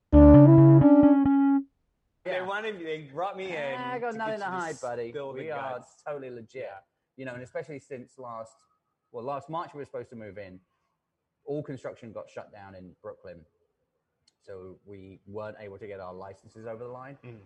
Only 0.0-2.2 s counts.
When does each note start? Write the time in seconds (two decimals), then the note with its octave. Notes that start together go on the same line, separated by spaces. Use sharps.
0.13 D2 D4
0.35 C#3
0.47 E4
0.58 C#3
0.81 C#4 D4
1.03 C#4
1.26 C#4